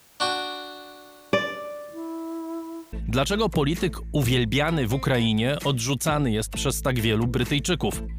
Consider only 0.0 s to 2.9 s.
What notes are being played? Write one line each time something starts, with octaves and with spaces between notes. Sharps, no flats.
D4 F#4 G5
D5
E4